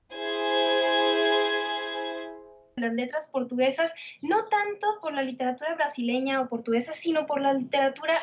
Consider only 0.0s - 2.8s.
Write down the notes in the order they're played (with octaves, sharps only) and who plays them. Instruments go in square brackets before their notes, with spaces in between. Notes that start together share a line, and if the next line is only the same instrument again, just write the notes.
[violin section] E4 G#4 C5 G#6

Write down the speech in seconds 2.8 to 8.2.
las letras portuguesas, no tanto por la literatura brasileña o portuguesa, sino por la literatura